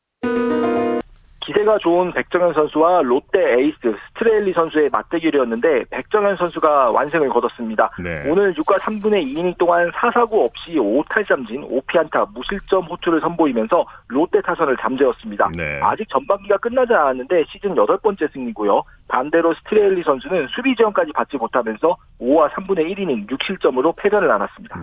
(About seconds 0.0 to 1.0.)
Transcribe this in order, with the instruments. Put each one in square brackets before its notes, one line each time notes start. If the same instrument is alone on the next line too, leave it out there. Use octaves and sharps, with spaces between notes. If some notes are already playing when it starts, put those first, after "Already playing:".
[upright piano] B3 [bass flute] A#4
[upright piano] B3
D#4
F4
F4